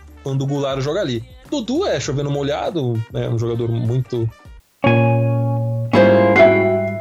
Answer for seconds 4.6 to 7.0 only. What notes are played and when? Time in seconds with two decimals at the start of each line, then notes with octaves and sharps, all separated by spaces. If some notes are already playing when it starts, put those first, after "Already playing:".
4.84 A#2 C#4 C#5 G#5
5.93 G#2 G3 A#3 C#4 E4 F4 G#4 C5
6.36 F#4 E5 G5 C7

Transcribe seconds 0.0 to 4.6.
quando o Goulart joga ali. Dudu é chovendo molhado, é um jogador muito